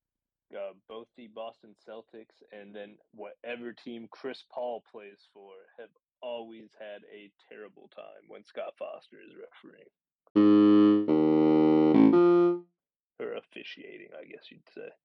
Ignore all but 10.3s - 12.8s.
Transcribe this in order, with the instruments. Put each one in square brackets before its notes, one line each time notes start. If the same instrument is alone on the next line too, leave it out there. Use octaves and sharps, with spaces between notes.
[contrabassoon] G#2
D#2
A1
F3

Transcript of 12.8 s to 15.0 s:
or officiating, I guess you'd say.